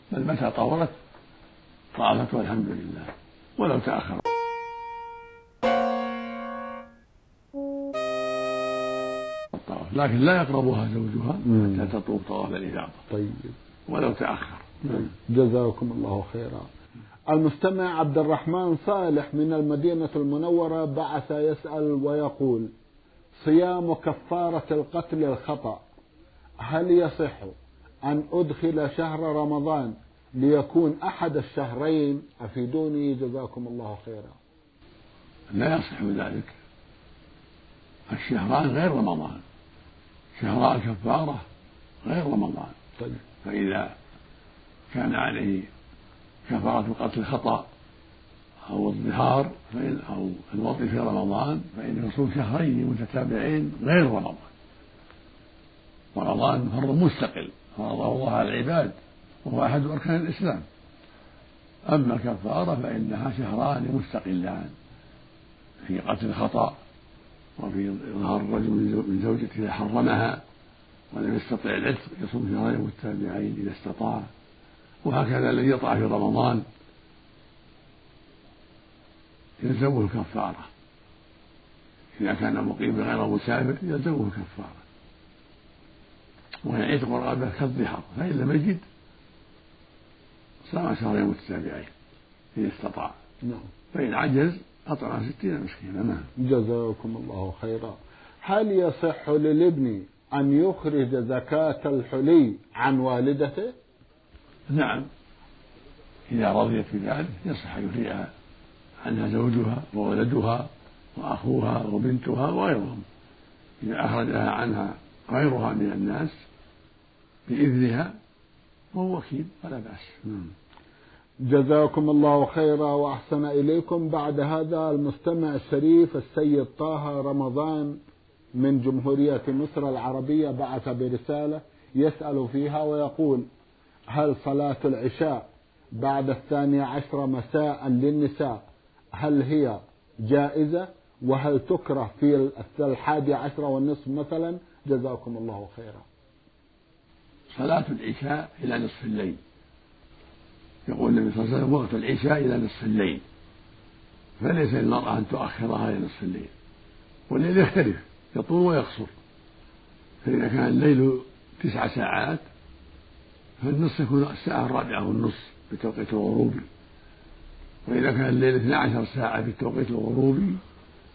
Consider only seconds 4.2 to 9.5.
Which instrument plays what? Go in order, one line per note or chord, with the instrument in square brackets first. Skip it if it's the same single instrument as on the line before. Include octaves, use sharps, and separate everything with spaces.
[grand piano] A#4
A#3 C5 C#5 F5 F#5
[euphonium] C#4
[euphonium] C3 [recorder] D#5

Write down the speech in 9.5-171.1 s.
الطواف. لكن لا يقربها زوجها حتى تطوف طواف الإفاضة طيب. ولو تأخر. جزاكم الله خيرا. المستمع عبد الرحمن صالح من المدينة المنورة بعث يسأل ويقول صيام كفارة القتل الخطأ هل يصح أن أدخل شهر رمضان ليكون أحد الشهرين؟ أفيدوني جزاكم الله خيرا. لا يصح ذلك. الشهران غير رمضان. شهراء الكفارة غير رمضان. طيب. فإذا كان عليه كفارة قتل خطأ أو الظهار فإن أو الوطي في رمضان فإنه يصوم شهرين متتابعين غير رمضان. رمضان فرض مستقل فرضه الله على العباد وهو أحد أركان الإسلام. أما الكفارة فإنها شهران مستقلان في قتل الخطأ وفي إظهار الرجل من زوجته إذا حرمها ولم يستطع العتق يصوم شهرين متتابعين إذا استطاع. وهكذا الذي يطع في رمضان يلزمه الكفارة. إذا كان مقيما غير مسافر يلزمه الكفارة. ويعتق رغبة كالظهر فإن لم يجد صام شهرين متتابعين إن استطاع. نعم. فإن عجز أطعم ستين مسكينا نعم. جزاكم الله خيرا. هل يصح للابن أن يخرج زكاة الحلي عن والدته؟ نعم. إذا رضيت بذلك يصح أن يخرجها عنها زوجها وولدها وأخوها وبنتها وغيرهم. إذا أخرجها عنها غيرها من الناس بإذنها وهو وكيل فلا بأس. نعم. جزاكم الله خيرا وأحسن إليكم. بعد هذا المستمع الشريف السيد طه رمضان من جمهورية مصر العربية بعث برسالة يسأل فيها ويقول هل صلاة العشاء بعد الثانية عشر مساء للنساء هل هي جائزة؟ وهل تكره في الحادي عشر والنصف مثلا؟ جزاكم الله خيرا. صلاة العشاء إلى نصف الليل. يقول النبي صلى الله عليه وسلم وقت العشاء إلى نصف الليل. فليس للمرأة أن تؤخرها إلى نصف الليل. والليل يختلف يطول ويقصر. فإذا كان الليل تسع ساعات فالنصف يكون الساعة الرابعة والنصف بتوقيت الغروب. وإذا كان الليل 12 ساعة بالتوقيت الغروبي